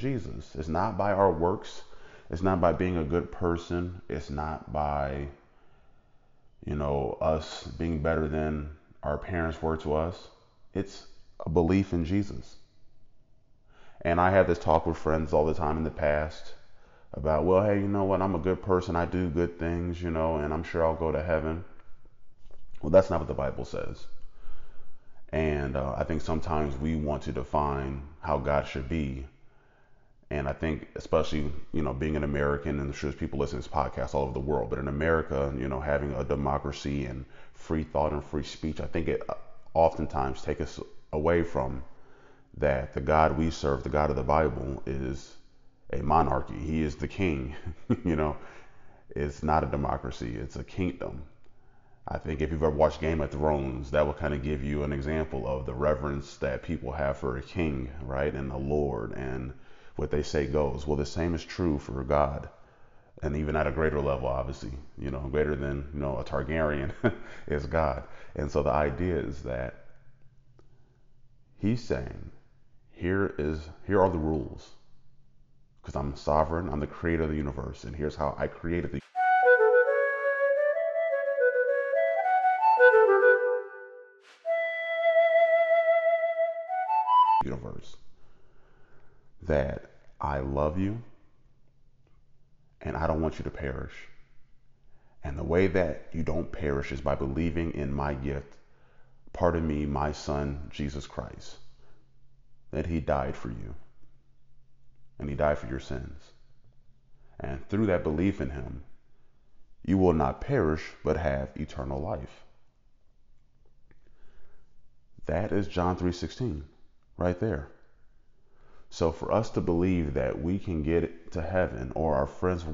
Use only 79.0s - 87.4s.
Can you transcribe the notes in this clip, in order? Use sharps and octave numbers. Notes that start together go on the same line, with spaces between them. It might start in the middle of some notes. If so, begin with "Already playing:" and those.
F#5
B4
A4
B4
C#5
D5
E5
E5
C#5
C#5
B4
B4
C#5
E5
G5
F#5
F#5
A5
B4
A4
G4
B4
E5
F#5
A5
B5
A5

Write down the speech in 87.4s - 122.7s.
universe. That I love you and I don't want you to perish. And the way that you don't perish is by believing in my gift, pardon me, my son, Jesus Christ, that he died for you. And he died for your sins. And through that belief in him, you will not perish, but have eternal life. That is John 3:16 right there. So for us to believe that we can get to heaven or our friends will